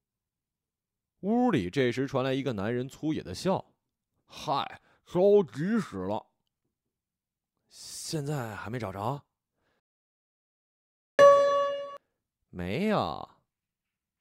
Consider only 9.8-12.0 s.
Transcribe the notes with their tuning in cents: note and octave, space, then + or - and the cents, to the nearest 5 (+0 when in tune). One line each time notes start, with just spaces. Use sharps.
C#5 +30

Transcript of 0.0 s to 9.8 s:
屋里这时传来一个男人粗野的笑：“嗨，着急死了。”现在还没找着，